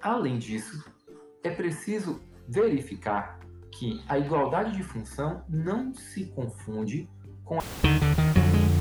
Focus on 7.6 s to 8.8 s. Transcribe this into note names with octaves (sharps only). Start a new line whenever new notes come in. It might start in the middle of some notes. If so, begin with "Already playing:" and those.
D#2 D3 D#3
D3
D#3
F2 D3 F#3
G#3